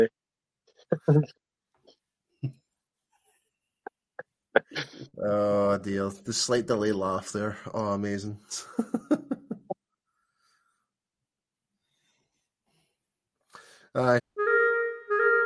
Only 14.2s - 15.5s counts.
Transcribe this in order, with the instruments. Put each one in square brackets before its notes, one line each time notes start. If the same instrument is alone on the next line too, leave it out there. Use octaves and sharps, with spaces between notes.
[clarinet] G#4
A#4
G#4
A#4